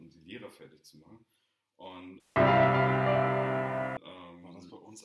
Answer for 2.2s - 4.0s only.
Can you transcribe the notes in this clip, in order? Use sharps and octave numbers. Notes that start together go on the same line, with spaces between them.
C2 C3 G3 E5
F5
E5
F5
D5
E5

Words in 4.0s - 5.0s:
ähm, War das bei uns